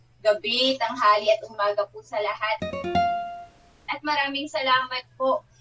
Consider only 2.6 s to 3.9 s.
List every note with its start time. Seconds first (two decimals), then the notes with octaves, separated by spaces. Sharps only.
2.62 D#5
2.73 C#5
2.84 F4
2.95 F5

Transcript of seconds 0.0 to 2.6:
gabi, tanghali at umaga po sa lahat.